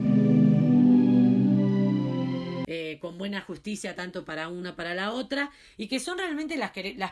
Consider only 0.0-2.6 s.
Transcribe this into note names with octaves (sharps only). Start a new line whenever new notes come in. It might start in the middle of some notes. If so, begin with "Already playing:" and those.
Already playing: C3 D#3 G#3 B3 D5
D5
B2 G3 B3 D4 D5
G#5
C3 G3 D4
B5
C3 F3 C4 B5
C6